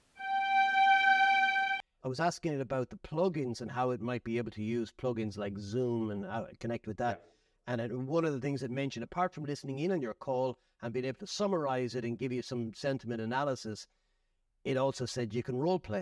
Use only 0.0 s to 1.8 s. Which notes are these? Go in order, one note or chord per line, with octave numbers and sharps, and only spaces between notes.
G5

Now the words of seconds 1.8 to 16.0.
I was asking it about the plugins and how it might be able to use plugins like Zoom and how connect with that. And it, one of the things it mentioned, apart from listening in on your call and being able to summarize it and give you some sentiment analysis, it also said you can role play.